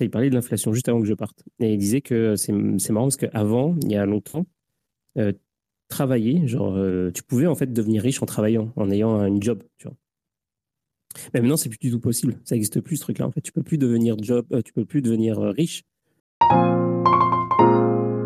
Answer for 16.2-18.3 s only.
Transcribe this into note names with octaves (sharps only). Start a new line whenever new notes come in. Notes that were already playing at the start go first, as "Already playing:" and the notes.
A#5
A#2 F3 C4 F4 G#5
C6
C#6
C6
C6
C6
A#2 G#3 C4 F4 A#5